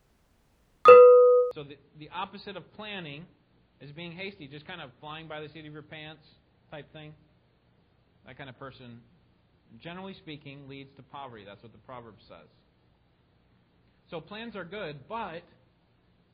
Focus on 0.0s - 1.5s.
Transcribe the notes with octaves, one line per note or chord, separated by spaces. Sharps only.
B4 D#6